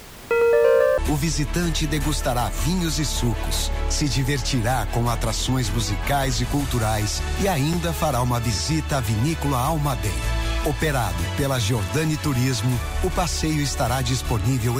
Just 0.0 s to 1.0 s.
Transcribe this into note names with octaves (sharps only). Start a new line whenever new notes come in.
A#4
A#4
D5
C5
D5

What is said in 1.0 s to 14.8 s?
o visitante degustará vinhos e sucos, se divertirá com atrações musicais e culturais e ainda fará uma visita à vinícola Almaden. Operado pela Giordani Turismo, o passeio estará disponível